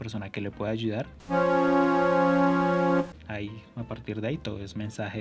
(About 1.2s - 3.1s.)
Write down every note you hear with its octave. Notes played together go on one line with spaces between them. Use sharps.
F3 C#4